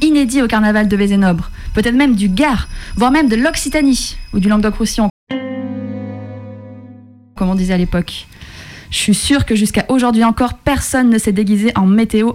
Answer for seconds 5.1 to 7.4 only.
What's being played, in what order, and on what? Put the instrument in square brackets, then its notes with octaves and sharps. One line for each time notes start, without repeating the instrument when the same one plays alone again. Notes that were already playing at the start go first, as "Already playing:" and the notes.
[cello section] G#2 B3 [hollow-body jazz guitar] C4